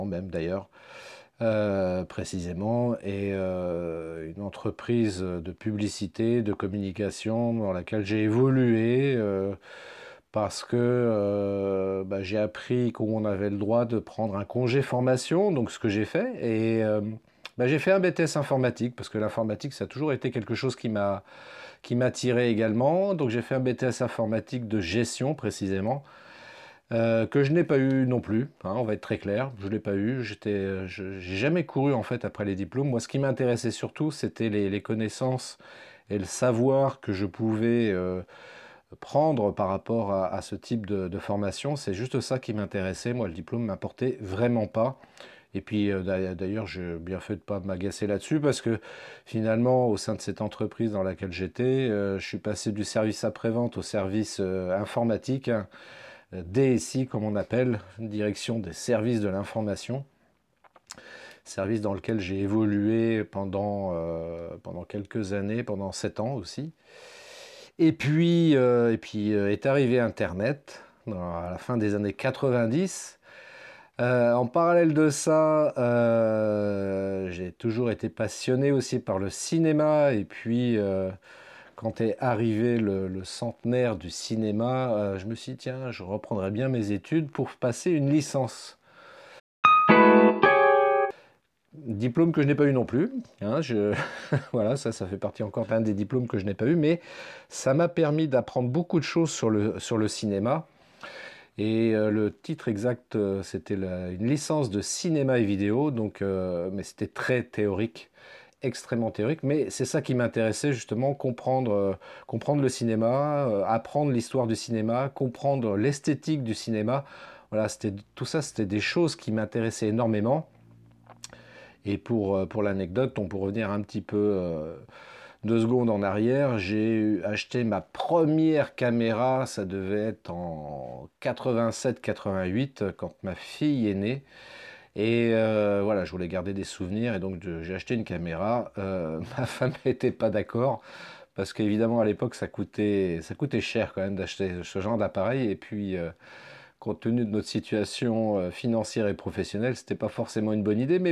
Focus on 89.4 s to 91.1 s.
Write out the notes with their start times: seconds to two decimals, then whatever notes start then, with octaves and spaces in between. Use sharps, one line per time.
89.65 D#6
89.89 G#3 A3 E4 F#4 B4
90.43 G4 G#4 C#5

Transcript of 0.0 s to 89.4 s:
même d'ailleurs. précisément, et une entreprise de publicité, de communication dans laquelle j'ai évolué parce que bah, j'ai appris qu'on avait le droit de prendre un congé formation, donc ce que j'ai fait, et bah, j'ai fait un BTS informatique parce que l'informatique ça a toujours été quelque chose qui m'a qui m'attirait également. Donc j'ai fait un BTS informatique de gestion précisément. Euh, que je n'ai pas eu non plus, hein, on va être très clair, je l'ai pas eu, j'étais, j'ai jamais couru en fait après les diplômes. Moi, ce qui m'intéressait surtout, c'était les, connaissances et le savoir que je pouvais euh, prendre par rapport à, ce type de, de formation. C'est juste ça qui m'intéressait. Moi, le diplôme m'apportait vraiment pas. Et puis euh, d'ailleurs, j'ai bien fait de pas m'agacer là-dessus parce que finalement, au sein de cette entreprise dans laquelle j'étais, euh, je suis passé du service après-vente au service euh, informatique, hein, DSI comme on appelle, direction des services de l'information service dans lequel j'ai évolué pendant, pendant quelques années, pendant sept ans aussi. Et puis, et puis est arrivé Internet à la fin des années 90 euh, en parallèle de ça, euh, j'ai toujours été passionné aussi par le cinéma et puis euh, quand est arrivé le, centenaire du cinéma, je me suis dit tiens, je reprendrai bien mes études pour passer une licence.